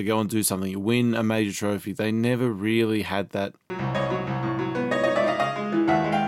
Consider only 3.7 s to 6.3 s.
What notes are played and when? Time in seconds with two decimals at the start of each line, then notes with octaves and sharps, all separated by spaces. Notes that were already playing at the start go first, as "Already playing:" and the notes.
Already playing: A#2 F#3
3.79 C2
3.94 C2 C#5 D#5
4.10 F#3
4.27 C2
4.43 A2
4.59 F#3
4.75 B3
4.91 D#4 C#5 D#5
5.03 D#4 C#5 D#5
5.16 D5 E5
5.24 D#4 D#5 F5
5.39 C#3 D#5 F5
5.56 G#3
5.72 E3
5.88 D#2 E5 F#5
6.04 G#3
6.12 F5 G5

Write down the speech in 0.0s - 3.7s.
go and do something, win a major trophy, they never really had that